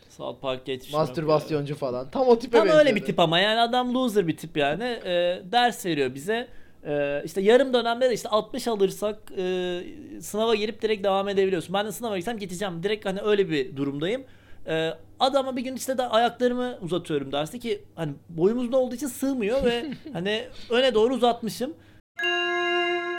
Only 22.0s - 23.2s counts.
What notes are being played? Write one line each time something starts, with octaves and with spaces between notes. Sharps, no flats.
F4 G#6 F7